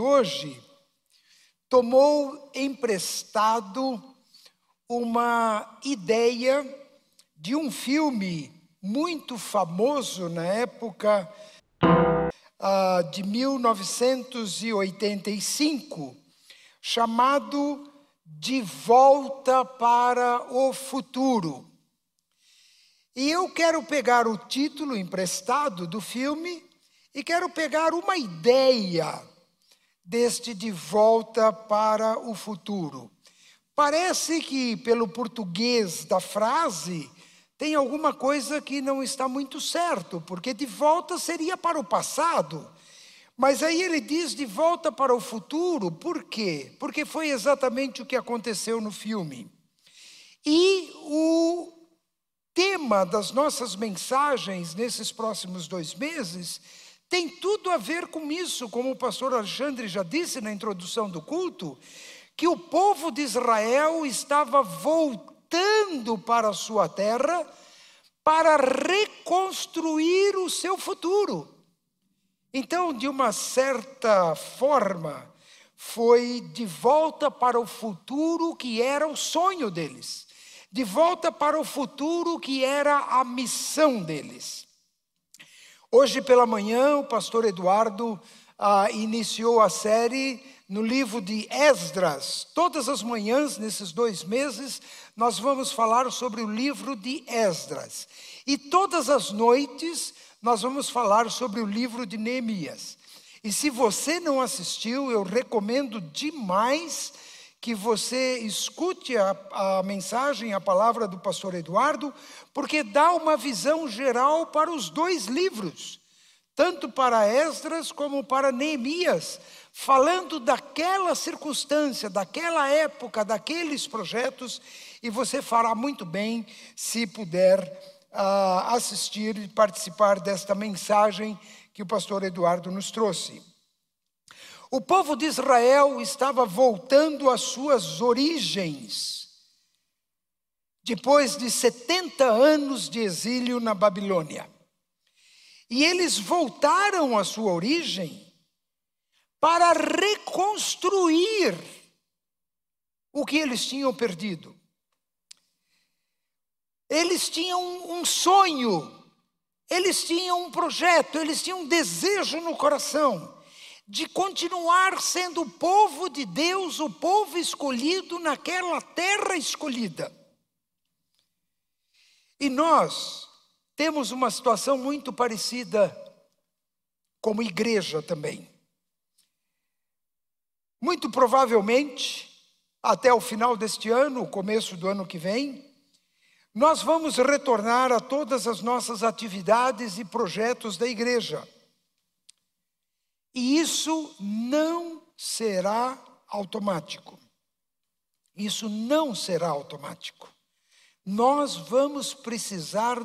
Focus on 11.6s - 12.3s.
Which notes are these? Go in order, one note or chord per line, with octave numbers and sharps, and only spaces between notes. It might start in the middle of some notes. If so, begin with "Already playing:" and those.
C2 C3 E3 F3